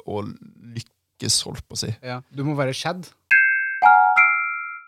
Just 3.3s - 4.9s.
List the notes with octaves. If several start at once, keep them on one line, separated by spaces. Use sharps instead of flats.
G6 G#6 C7 C#7 D#7 E7
F#5 G#5 A#5 F6
E6 F6 C7 D7